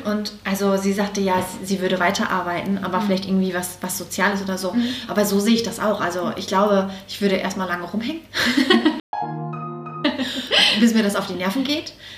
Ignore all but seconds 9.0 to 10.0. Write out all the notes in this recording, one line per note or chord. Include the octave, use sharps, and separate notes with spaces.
G#5
D#3 A#3 F4 F5
D#6
D#6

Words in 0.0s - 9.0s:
Und also sie sagte ja, sie- würde weiterarbeiten, aber vielleicht irgendwie was, was Soziales oder so. Aber so sehe ich das auch. Also ich glaube, ich würde erstmal lange rumhängen,